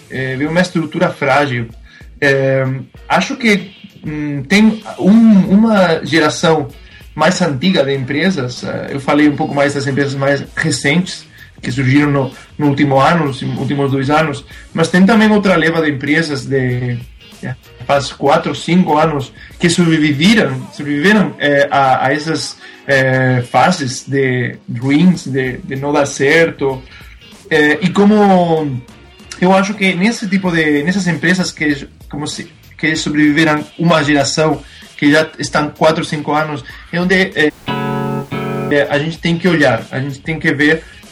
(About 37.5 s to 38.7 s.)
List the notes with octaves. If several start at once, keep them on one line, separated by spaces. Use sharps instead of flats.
C#3 F#3 A3 B5
C#3 F#3 A3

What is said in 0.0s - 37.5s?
É, vejo uma estrutura frágil. É, acho que hum, tem um, uma geração mais antiga de empresas. Eu falei um pouco mais das empresas mais recentes que surgiram no, no último ano, nos últimos dois anos, mas tem também outra leva de empresas de faz quatro, cinco anos que sobreviveram, sobreviveram é, a, a, essas é, fases de ruins, de, de não dar certo. É, e como eu acho que nesse tipo de, nessas empresas que como se, que sobreviveram uma geração que já estão quatro, cinco anos, é onde